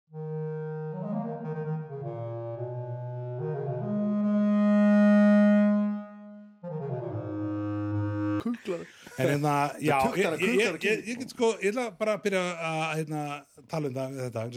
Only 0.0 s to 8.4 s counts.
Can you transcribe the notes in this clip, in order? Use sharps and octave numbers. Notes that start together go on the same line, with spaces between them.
D#3
F#3
G#3
A#3
D#3
D#3
D#3
D#3
C#3
A#2
B2
D#3
C#3
B2
G#3
G#3
F3
D#3
C#3
B2
A#2
G#2
G#2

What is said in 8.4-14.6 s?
En hérna, já, tuktar ég, get sko, ég ætla bara að byrja að hérna, tala um þetta.